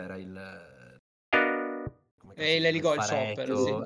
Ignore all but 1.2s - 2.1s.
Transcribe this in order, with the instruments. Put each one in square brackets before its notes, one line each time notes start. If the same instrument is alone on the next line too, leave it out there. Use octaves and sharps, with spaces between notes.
[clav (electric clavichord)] B3 D4 F#4 A#4 D#5 F5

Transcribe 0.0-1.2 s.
era il...